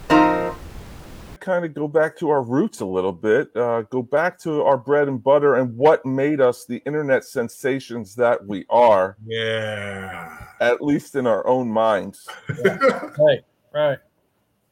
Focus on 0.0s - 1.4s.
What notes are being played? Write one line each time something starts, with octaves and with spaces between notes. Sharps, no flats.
F3 C4 D#4 A#4